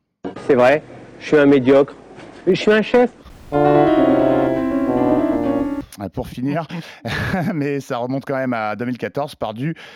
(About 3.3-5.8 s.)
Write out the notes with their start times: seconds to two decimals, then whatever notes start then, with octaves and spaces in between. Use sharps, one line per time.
3.53 D3 F4
3.65 F#4
3.75 E4
3.87 D#4
3.97 C3 C#4
4.09 C#4
4.19 E4
4.30 F4
4.42 E4
4.56 C4
4.71 C#4
4.87 B2
4.97 D4
5.09 D#4
5.19 E4
5.30 A#2 D4
5.45 C#4
5.60 C#4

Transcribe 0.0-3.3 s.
C'est vrai, je suis un médiocre. Je suis un chef.